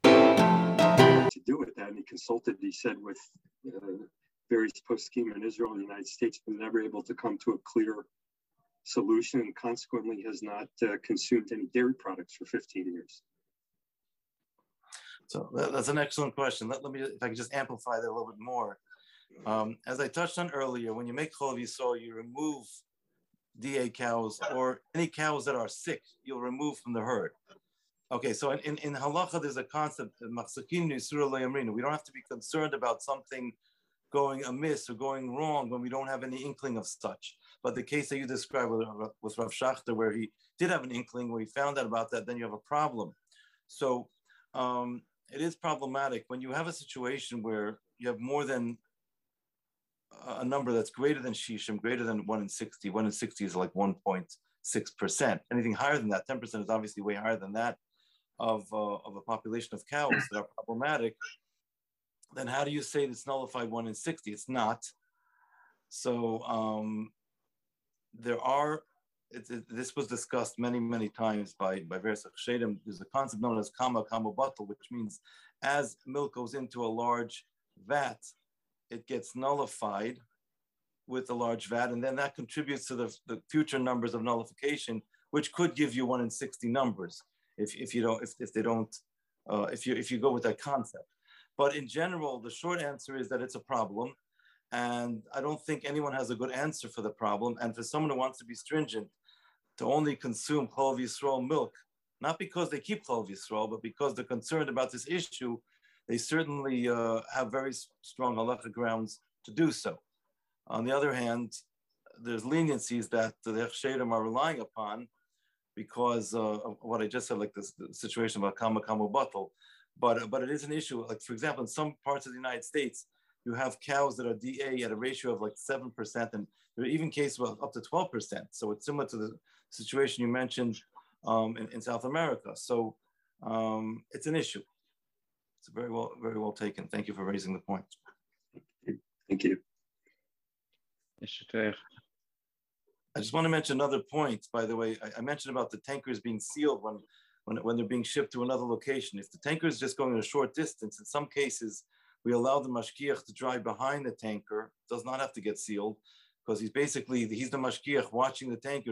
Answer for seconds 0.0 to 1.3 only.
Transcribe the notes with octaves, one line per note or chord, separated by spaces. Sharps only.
C4 C#4 E4 G4 A4 B4
F3 A3
F3 D#4 E5
C3 E3 G4 B5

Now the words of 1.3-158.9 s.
to do with that. And he consulted, he said, with uh, various poskim in Israel and the United States, but never able to come to a clear solution and consequently has not uh, consumed any dairy products for 15 years. So that's an excellent question. Let, let me, if I could just amplify that a little bit more. Um, as I touched on earlier, when you make cholav yisrael, you remove DA cows or any cows that are sick, you'll remove from the herd. Okay, so in, in, in halacha, there's a concept, we don't have to be concerned about something going amiss or going wrong when we don't have any inkling of such. But the case that you described with, with Rav Schachter, where he did have an inkling, where he found out about that, then you have a problem. So um, it is problematic when you have a situation where you have more than a number that's greater than shishim, greater than one in 60. One in 60 is like 1.6%. Anything higher than that, 10% is obviously way higher than that of, uh, of a population of cows that are problematic, then how do you say it's nullified one in 60? It's not. So um, there are, it, this was discussed many, many times by, by various Shadim. There's a concept known as kama kama batel, which means as milk goes into a large vat, it gets nullified with a large vat, and then that contributes to the, the future numbers of nullification, which could give you one in 60 numbers if, if you don't if, if they don't uh, if you if you go with that concept. But in general, the short answer is that it's a problem, and I don't think anyone has a good answer for the problem. And for someone who wants to be stringent, to only consume cholav yisrael milk, not because they keep cholav yisrael, but because they're concerned about this issue, they certainly uh, have very strong halacha grounds to do so. On the other hand, there's leniencies that the Hechsherim are relying upon, because uh, of what I just said, like this situation about kama kama batel. But, but it is an issue. Like, for example, in some parts of the United States, you have cows that are DA at a ratio of like 7%, and there are even cases of up to 12%. So it's similar to the situation you mentioned um, in, in, South America. So um, it's an issue. It's very well, very well taken. Thank you for raising the point. Thank you. I just want to mention another point, by the way. I, I, mentioned about the tankers being sealed when, when, when they're being shipped to another location. If the tanker is just going a short distance, in some cases, we allow the mashgiach to drive behind the tanker, does not have to get sealed, because he's basically, he's the mashgiach watching the tanker